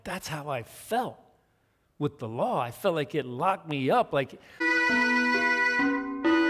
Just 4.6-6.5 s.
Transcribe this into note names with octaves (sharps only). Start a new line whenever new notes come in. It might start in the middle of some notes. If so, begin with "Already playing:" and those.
Already playing: E4 B4
B3
G4
C#4
E4 B4